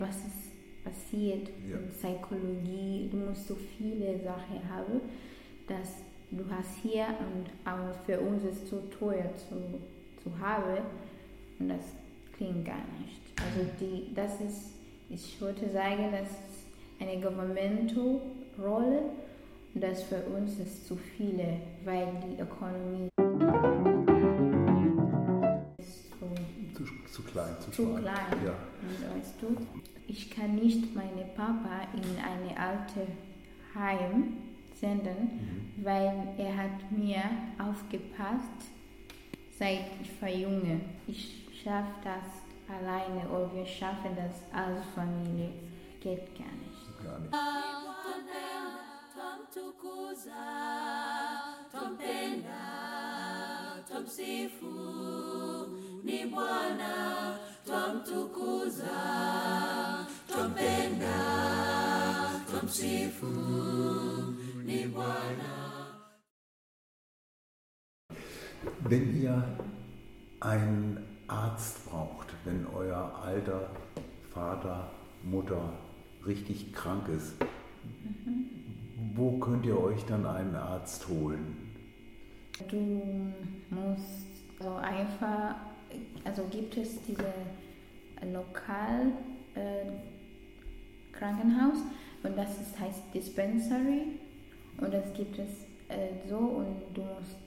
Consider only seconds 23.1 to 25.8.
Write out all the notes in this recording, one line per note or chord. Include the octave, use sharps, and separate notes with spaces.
G3 G4
D3
E4
E2
A#4
C#2 B4
F#3
G4
C#2
E2 G4
G3
C#3
G1
F#2
E3
B1
B1
F#3
D2 E5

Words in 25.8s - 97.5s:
ist so zu, zu klein. Zu, zu klein. Ja. Und weißt du, ich kann nicht meinen Papa in eine alte Heim senden, mhm. weil er hat mir aufgepasst, seit ich war junge. Ich schaffe das alleine oder wir schaffen das als Familie. Geht gar nicht. Gar nicht. Ni Bwana twamtukuza, twampenda, twamsifu ni Bwana. Wenn ihr ein Arzt braucht, wenn euer alter Vater, Mutter richtig krank ist. Wo könnt ihr euch dann einen Arzt holen? Du musst so einfach, also gibt es diese lokal äh, Krankenhaus und das ist, heißt Dispensary und das gibt es äh, so und du musst